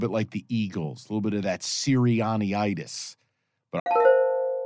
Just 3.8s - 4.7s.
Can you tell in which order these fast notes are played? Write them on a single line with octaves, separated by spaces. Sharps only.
F5 A5 A#4 E5 C5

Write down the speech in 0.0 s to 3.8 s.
bit like the Eagles, a little bit of that Sirianniitis. But